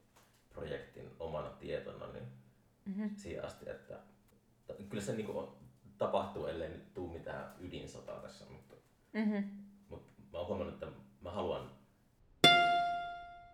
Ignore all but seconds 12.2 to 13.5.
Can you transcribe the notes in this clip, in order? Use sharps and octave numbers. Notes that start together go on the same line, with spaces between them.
F5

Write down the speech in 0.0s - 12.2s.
projektin omana tietona niin mm-hmm. siihen asti, että kyllä se niinku tapahtuu, ellei nyt tule mitään ydinsotaa tässä, mutta, mm-hmm. mutta mä oon huomannut, että mä haluan